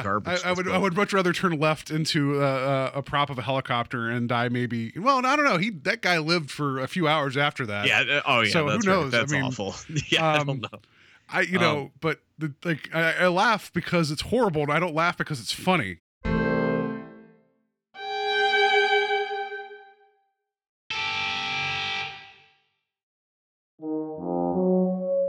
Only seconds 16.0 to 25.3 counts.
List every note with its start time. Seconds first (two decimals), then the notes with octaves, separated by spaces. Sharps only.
16.25 C2 E3 A3 C5
17.98 G#4 G5
20.91 G4 A4
23.81 D#3
24.17 F2
24.53 F#3
24.86 C#5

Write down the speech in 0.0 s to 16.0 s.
a garbage. I, I would, I would much rather turn left into uh, uh, a prop of a helicopter and die. Maybe. Well, I don't know. He that guy lived for a few hours after that. Yeah. uh, Oh yeah. So who knows? Right. That's mean, awful. yeah. I um, don't know. I you know, Um, but the, like I, I laugh because it's horrible, and I don't laugh because it's funny.